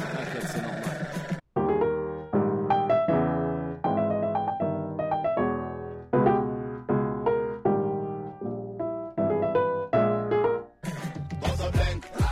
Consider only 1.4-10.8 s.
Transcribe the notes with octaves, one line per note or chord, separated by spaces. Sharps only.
D#2 D#3 G3 G4
G#4
A#4
A#1 G#2 D#3 G3
G5
E5
E2 C#3 E3 E5
G#1 G#2 E3 G#3 G5
E5
D#5
E5
G5
G5
G1 G2 D#3 E5
D#5
G5
E5
E2 B2 G#3 C#5
C#2 B2 G#3 B4
G4
C#2 B2 G#3
A#4
A#1 G#2 D#3 G3 G4
A#1 A#2 G3
E4
G#1 G2 E3 E4
G#4
E5
B4
A#1 A#2 G#3 E5
G#4
A#4